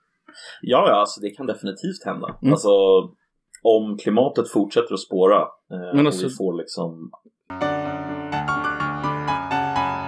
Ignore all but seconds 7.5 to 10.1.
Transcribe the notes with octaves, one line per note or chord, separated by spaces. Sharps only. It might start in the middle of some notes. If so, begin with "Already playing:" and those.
Already playing: F#2
D3 D5 F#5
F#2
D3
D2 F#5 A5
C#6 F6
D3
D6 F#6
D2 C#6 F6
D3 B5 D6
F#2 G#5 B5
C#3 F#5 A5
F#2 G#5 B5